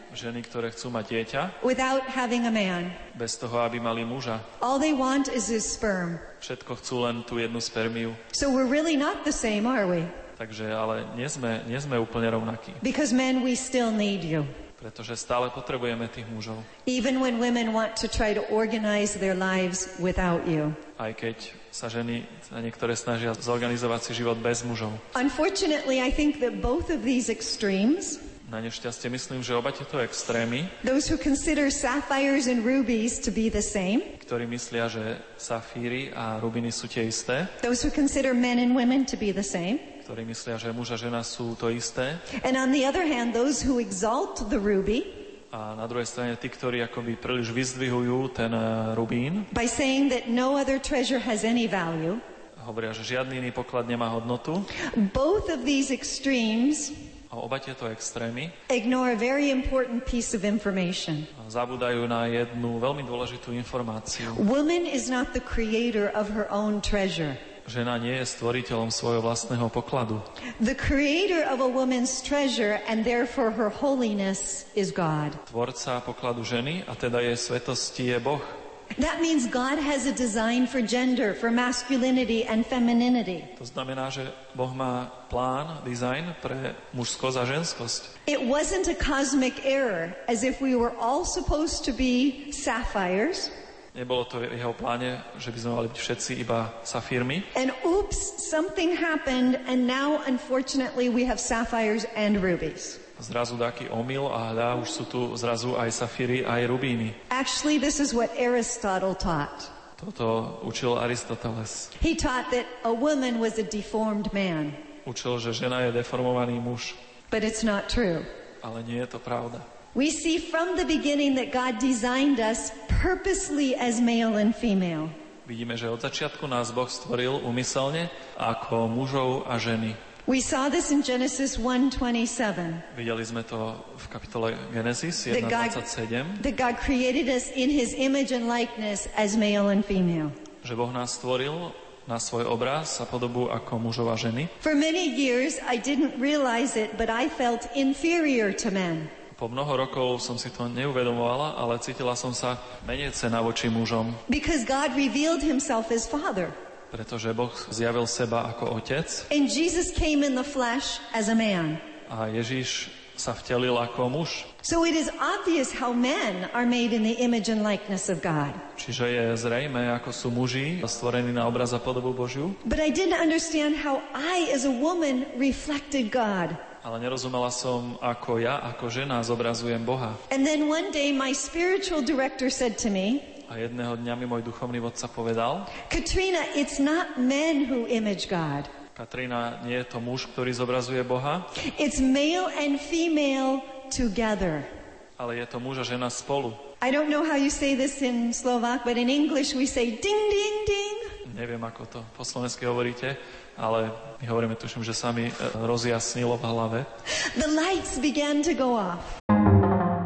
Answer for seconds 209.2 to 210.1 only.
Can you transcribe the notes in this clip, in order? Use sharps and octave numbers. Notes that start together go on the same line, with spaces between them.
G#2 G#3
G2 G3
F3
F#3
F3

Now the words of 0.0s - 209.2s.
Ženy, ktoré chcú mať dieťa, without having a man. bez toho, aby mali muža. All they want is his sperm. Všetko chcú len tú jednu spermiu. So we're really not the same, are we? Takže, ale nie sme, nie sme úplne rovnakí. Because men, we still need you. Pretože stále potrebujeme tých mužov. Even when women want to try to organize their lives without you. Aj keď sa ženy sa niektoré snažia zorganizovať si život bez mužov. Unfortunately, I think that both of these extremes, Na nešťastie myslím, že oba tieto extrémy, those who consider sapphires and rubies to be the same, ktorí myslia, že safíry a rubiny sú tie isté, those who consider men and women to be the same, ktorí myslia, že muž a žena sú to isté, and on the other hand, those who exalt the ruby a na druhej strane tí, ktorí akoby príliš vyzdvihujú ten eh, rubín, by saying that no other treasure has any value. hovoria, že žiadny iný poklad nemá hodnotu. Both of these extremes A oba tieto extrémy ignore a very important piece of information. zabúdajú na jednu veľmi dôležitú informáciu. Woman is not the creator of her own treasure. Žena nie je stvoriteľom svojho vlastného pokladu. The creator of a woman's treasure and therefore her holiness is God. Tvorca pokladu ženy a teda jej svetosti je Boh. That means God has a design for gender, for masculinity and femininity. To znamená, že Boh má plán, dizajn pre mužskosť a ženskosť. It wasn't a cosmic error, as if we were all supposed to be sapphires. Nebolo to v jeho pláne, že by sme mali byť všetci iba safírmi. And oops, something happened, and now unfortunately we have sapphires and rubies. Zrazu taký omyl a hľa, už sú tu zrazu aj safíry, aj rubíny. Actually, this is what Aristotle taught. Toto učil Aristoteles. He taught that a woman was a deformed man, Učil, že žena je deformovaný muž. but it's not true. Ale nie je to pravda. We see from the beginning that God designed us purposely as male and female. Vidíme, že od začiatku nás Boh stvoril umyselne ako mužov a ženy. We saw this in Genesis 1:27. Videli sme to v kapitole Genesis That God, 1.27, that God created us in his image and likeness as male and female. že Boh nás stvoril na svoj obraz a podobu ako mužov a ženy. For many years I didn't realize it, but I felt inferior to men. Po mnoho rokov som si to neuvedomovala, ale cítila som sa menej cena voči mužom, Because God revealed himself as Father. pretože Boh zjavil seba ako otec And Jesus came in the flesh as a man. a Ježiš sa vtelil ako muž. So it is obvious how men are made in the image and likeness of God. Čiže je zrejme, ako sú muži stvorení na obraz a podobu Božiu, But I didn't understand how I, as a woman, reflected God. Ale nerozumela som, ako ja, ako žena zobrazujem Boha. And then one day, my spiritual director said to me, A jedného dňa mi môj duchovný vodca povedal, Katrina, it's not men who image God, Katrina, nie je to muž, ktorý zobrazuje Boha, it's male and female together. ale je to muž a žena spolu. I don't know how you say this in Slovak, but in English we say ding, ding, ding. Neviem, ako to po slovensky hovoríte, ale my hovoríme, tuším, že sa mi e, rozjasnilo v hlave. The lights began to go off.